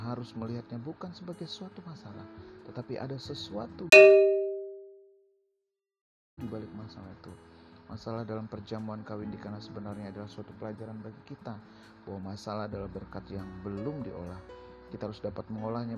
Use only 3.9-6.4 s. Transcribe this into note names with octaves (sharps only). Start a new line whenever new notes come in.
G4 D#5 D#7